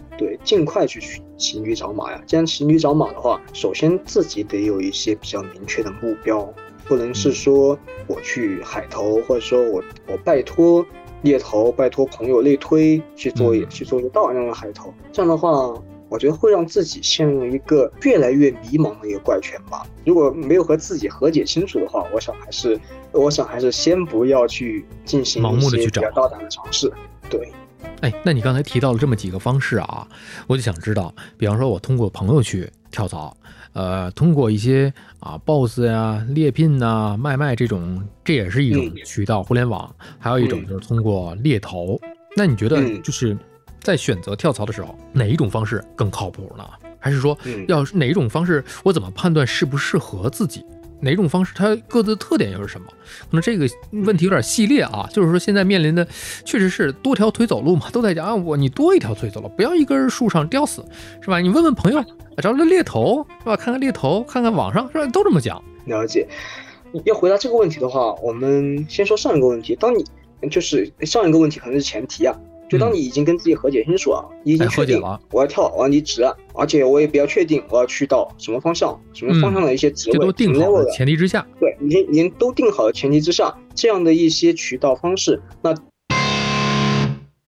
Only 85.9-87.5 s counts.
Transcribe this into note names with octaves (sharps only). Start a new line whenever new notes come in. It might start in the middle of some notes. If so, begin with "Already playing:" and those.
C#2 C5